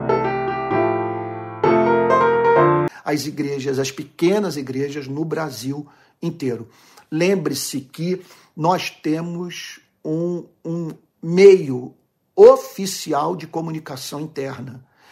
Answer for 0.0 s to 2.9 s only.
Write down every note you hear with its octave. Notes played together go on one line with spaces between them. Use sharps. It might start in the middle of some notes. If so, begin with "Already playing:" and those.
Already playing: C2 C3 E3 A3
A4
G4
G4
A2 F3 A3 G4
F2 C3 F3 A3 A4
A#4
C5
A#4
A#4
A#4
F2 D3 F3 C5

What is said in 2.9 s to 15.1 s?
as igrejas, as pequenas igrejas no Brasil inteiro. Lembre-se que nós temos um, um meio oficial de comunicação interna,